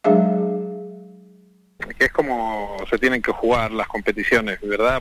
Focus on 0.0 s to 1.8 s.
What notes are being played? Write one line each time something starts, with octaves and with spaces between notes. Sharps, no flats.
F#3 G#3 D4 G#4 E5 F5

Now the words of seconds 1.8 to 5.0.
que es como se tienen que jugar las competiciones, ¿verdad?